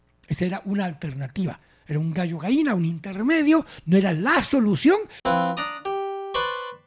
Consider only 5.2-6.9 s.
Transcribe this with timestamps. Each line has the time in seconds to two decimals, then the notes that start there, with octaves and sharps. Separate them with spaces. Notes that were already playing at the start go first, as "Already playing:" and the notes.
5.25 F3 C4 E4 B4
5.57 D4 D5 A#5 D#6
5.85 G4
6.34 B4 C5 D5 A5 B5 C#6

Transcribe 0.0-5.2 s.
Esa era una alternativa. Era un gallo gallina, un intermedio, no era la solución,